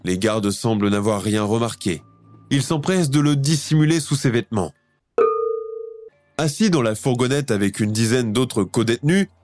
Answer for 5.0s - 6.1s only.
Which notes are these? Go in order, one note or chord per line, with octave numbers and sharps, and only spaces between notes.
A4 A#4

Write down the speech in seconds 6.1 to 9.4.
Assis dans la fourgonnette avec une dizaine d'autres codétenus,